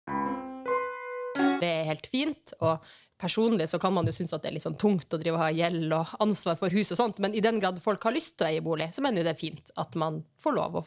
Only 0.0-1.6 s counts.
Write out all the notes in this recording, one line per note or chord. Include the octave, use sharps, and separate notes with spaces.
C#2 B5
C4
B4 C6
C#4 F#4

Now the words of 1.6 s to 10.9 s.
det er helt fint. Og personlig så kan man jo synes at det er litt sånn tungt å drive og ha gjeld og ansvar for hus og sånt, men i den grad folk har lyst til å eie bolig, så mener jo det er fint at man får lov og